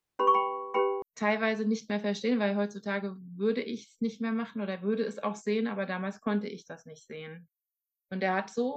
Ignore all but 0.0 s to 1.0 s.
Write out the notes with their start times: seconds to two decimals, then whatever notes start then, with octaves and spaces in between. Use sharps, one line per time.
0.19 C#4 G4 B4 B5
0.27 C#6
0.34 G5 B5
0.74 C#4 G4 B4 G5 B5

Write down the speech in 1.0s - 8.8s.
teilweise nicht mehr verstehen, weil heutzutage würde ich es nicht mehr machen oder würde es auch sehen, aber damals konnte ich das nicht sehen. Und er hat so